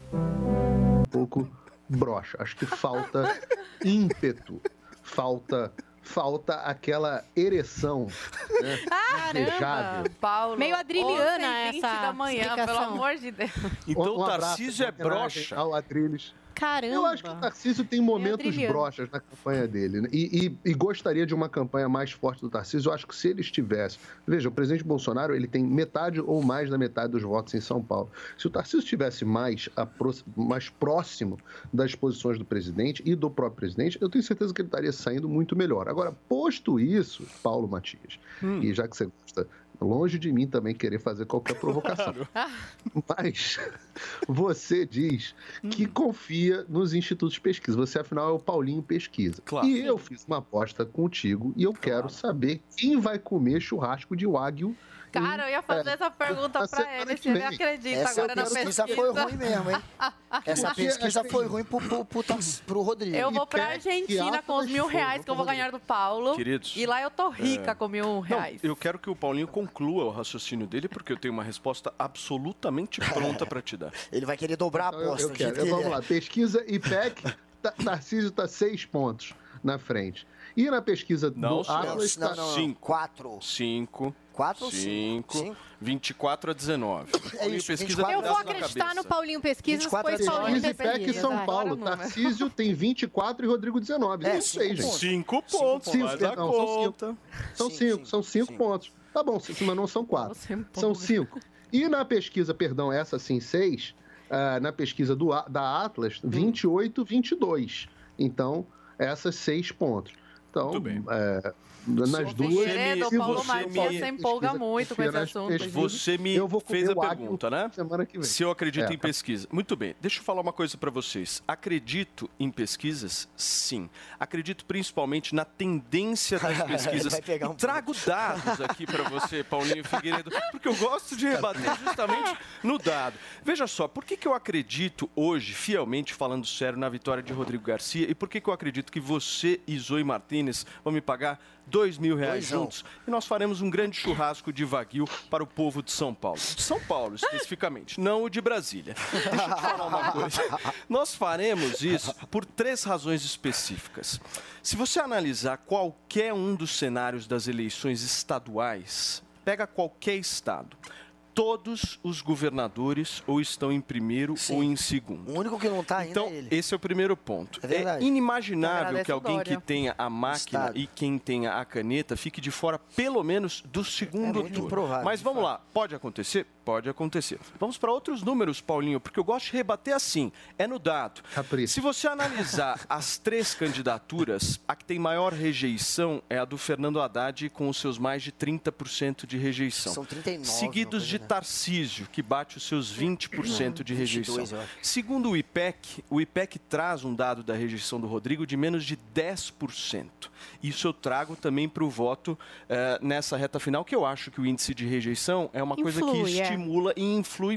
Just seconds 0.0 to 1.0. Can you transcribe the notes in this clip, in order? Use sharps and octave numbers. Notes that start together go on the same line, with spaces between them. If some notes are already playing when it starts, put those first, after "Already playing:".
Already playing: C2 C3
E3 G3
G3 B3